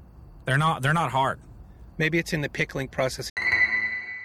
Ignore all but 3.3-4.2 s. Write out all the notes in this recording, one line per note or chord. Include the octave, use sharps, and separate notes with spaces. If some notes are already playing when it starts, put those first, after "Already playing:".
B6
C7
C#7
B6